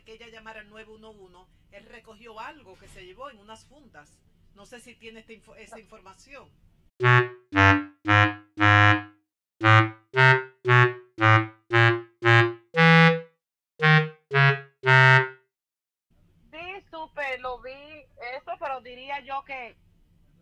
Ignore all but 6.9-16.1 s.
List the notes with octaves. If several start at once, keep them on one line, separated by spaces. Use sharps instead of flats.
B2
G2
G#2
G#2
A2
C3
B2
A2
A#2
A#2
E3
D#3
C#3
C3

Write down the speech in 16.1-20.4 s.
Sí, supe, lo vi eso, pero diría yo que